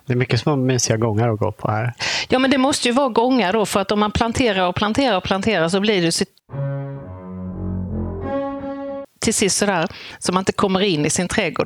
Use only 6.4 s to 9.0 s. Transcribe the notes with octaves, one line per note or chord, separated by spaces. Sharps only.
C#3
F#2
F#1
F1
C#4
C#4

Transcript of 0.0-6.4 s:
Det är mycket små mysiga gångar att gå på här. Ja, men det måste ju vara gångar då, för att om man planterar och planterar och planterar så blir det